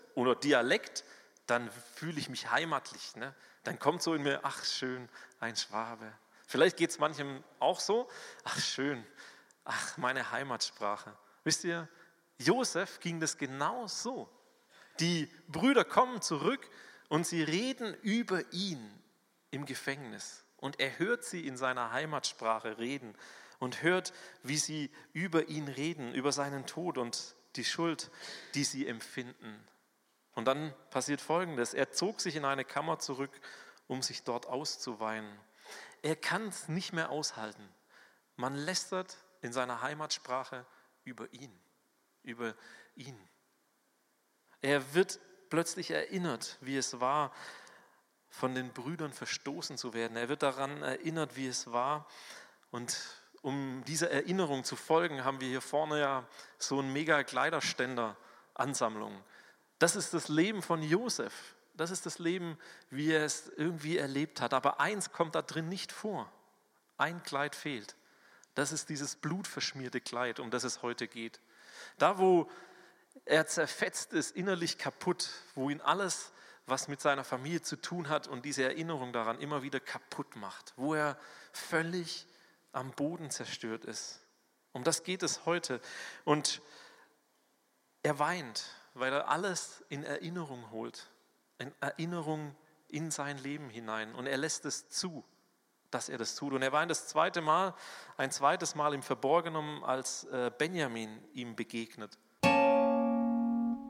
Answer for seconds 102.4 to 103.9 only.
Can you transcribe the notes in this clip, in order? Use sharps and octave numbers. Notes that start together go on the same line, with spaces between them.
A#3 C#4 A5